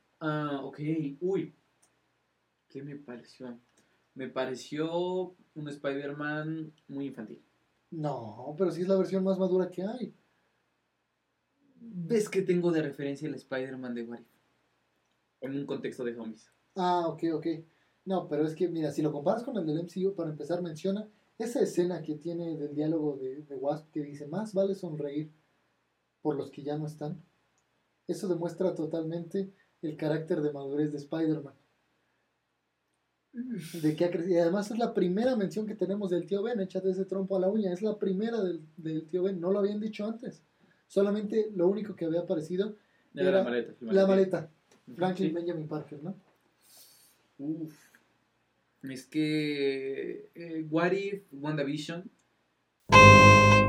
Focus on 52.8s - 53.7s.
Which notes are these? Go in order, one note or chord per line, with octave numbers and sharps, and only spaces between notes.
G#1 G2 C5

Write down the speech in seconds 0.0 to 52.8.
Ah, ok. Uy. ¿Qué me pareció? Me pareció un Spider-Man muy infantil. No, pero sí es la versión más madura que hay. ¿Ves que tengo de referencia el Spider-Man de What If? En un contexto de zombies. Ah, ok, ok. No, pero es que, mira, si lo comparas con el del MCU, para empezar, menciona esa escena que tiene del diálogo de, de Wasp que dice, más vale sonreír por los que ya no están. Eso demuestra totalmente el carácter de madurez de Spider-Man. De que. Y además es la primera mención que tenemos del tío Ben, échate ese trompo a la uña. Es la primera del, del tío Ben, no lo habían dicho antes. Solamente lo único que había aparecido, Era, Era la maleta. la maleta. Franklin Sí. Benjamin Parker, ¿no? Uf. Es que eh, What If, WandaVision,